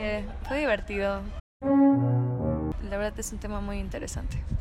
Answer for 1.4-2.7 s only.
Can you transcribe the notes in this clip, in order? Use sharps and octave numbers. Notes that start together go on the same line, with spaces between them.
C#4
B2
D#2